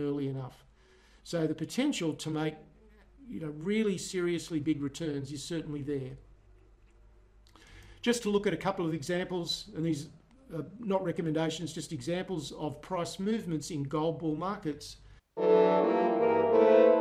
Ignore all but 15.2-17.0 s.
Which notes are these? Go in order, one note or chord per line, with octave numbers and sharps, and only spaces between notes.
E3 F#3 D4 A4
G3 A#3 E4 F4
G2 E3 A#3 G#4 A#4
A3 A#3 E4 A4 B4 C5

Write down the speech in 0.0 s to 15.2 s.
early enough. So the potential to make you know, really seriously big returns is certainly there. Just to look at a couple of examples, and these uh, not recommendations, just examples of price movements in gold bull markets.